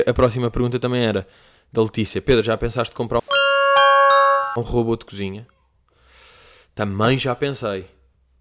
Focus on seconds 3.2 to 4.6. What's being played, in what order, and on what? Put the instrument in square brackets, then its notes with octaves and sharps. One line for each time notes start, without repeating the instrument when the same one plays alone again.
[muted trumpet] C#5 [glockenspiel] C#6 F6 F7
[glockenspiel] G#5 C#6 G6
E6